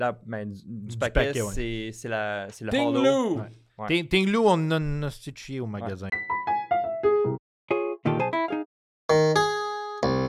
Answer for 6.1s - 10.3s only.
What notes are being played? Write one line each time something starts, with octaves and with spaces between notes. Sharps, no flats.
B6
B5
G#5
F5
E5
G#4
C2
F4 G#4 C#5
D2 A#2 D#3 F4 G4 A4
B1 G#4 C5 G#5 A5
E4
D#4 G#4 F5
D#3
G#4
C2